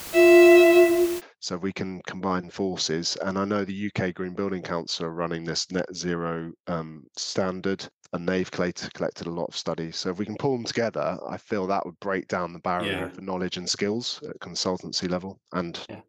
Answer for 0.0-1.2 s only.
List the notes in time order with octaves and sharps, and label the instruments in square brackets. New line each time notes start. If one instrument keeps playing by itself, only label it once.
[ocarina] F4 [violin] E5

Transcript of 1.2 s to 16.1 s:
so we can combine forces. And I know the UK Green Building Council are running this net zero um, standard, and they've collected collected a lot of studies. So if we can pull them together, I feel that would break down the barrier Yeah. for knowledge and skills at consultancy level and Yeah.